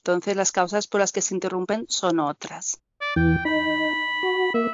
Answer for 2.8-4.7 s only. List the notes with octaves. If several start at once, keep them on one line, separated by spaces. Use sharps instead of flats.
D5
E2 E3 G5
D#4 B5
F#4
A#3 E5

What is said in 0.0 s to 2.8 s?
Entonces, las causas por las que se interrumpen son otras.